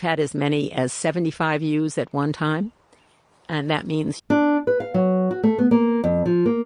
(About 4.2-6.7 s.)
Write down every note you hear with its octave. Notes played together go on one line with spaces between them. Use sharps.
D4
B4
F5
F#3
F#4
A3
B3
A#3
F2
F3
A#3